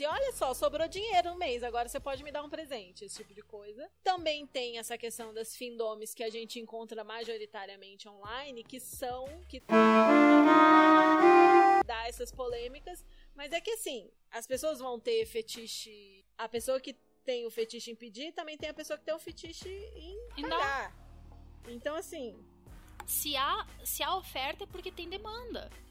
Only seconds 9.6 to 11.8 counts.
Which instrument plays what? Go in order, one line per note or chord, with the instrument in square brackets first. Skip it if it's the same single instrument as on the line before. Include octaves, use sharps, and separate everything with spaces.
[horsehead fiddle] A3 [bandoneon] E4
[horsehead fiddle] D4 [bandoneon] F4
[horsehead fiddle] D#4 [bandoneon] F4
[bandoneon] F#4
F#4
[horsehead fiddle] F4 [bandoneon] G4